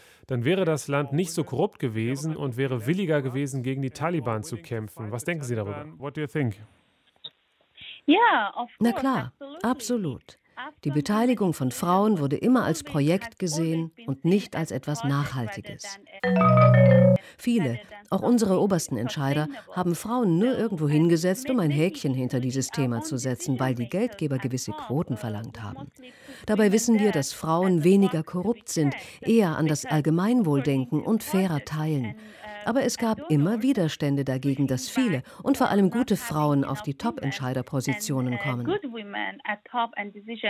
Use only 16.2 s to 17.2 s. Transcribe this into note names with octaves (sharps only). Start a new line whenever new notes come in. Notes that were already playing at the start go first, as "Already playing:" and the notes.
F#3 B4
B2 E5
D#5
B2 D5
F#3 C#5
C5
F#3
C#5